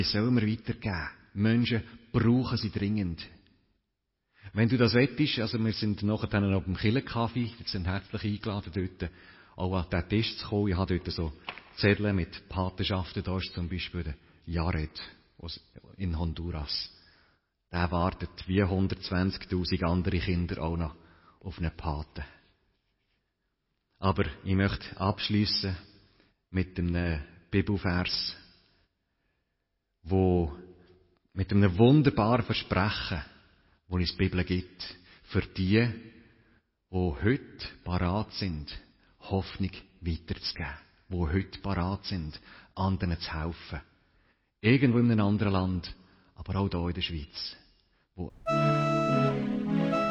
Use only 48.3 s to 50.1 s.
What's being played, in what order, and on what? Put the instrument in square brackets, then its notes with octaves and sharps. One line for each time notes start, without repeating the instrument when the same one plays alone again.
[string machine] D3 A3 E4 [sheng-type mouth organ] E5
[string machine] C#3 G#3 B3
E3 G#3 C#4
[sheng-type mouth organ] E5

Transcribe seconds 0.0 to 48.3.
sollen wir weitergeben. Menschen brauchen sie dringend. Wenn du das wettest, also wir sind nachher dann auf dem Killenkaffee, wir sind herzlich eingeladen dort, auch an diesen Tisch zu kommen. Ich habe dort so Zettel mit Patenschaften. Da ist zum Beispiel der Jared. in Honduras. Der wartet wie 120.000 andere Kinder auch noch auf einen Paten. Aber ich möchte abschließen mit einem Bibelvers, wo mit einem wunderbaren Versprechen, wo uns die Bibel gibt, für die, die heute parat sind, Hoffnung weiterzugeben, die heute parat sind, anderen zu helfen. Irgendwo in einem anderen Land, aber auch hier in der Schweiz, wo